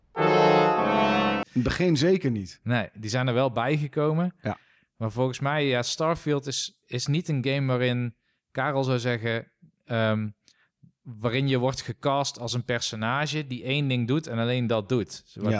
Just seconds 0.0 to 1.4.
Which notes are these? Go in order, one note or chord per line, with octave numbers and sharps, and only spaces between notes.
D#3 F3 F#3 F#4 G#4 A4
C#2 G#2 F3 F#3 A3